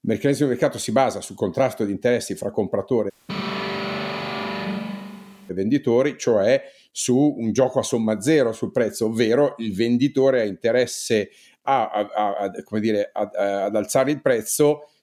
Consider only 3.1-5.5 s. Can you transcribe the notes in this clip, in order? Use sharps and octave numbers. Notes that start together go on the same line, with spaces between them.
G3 A3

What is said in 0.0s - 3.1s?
meccanismo di mercato si basa sul contrasto di interessi fra compratore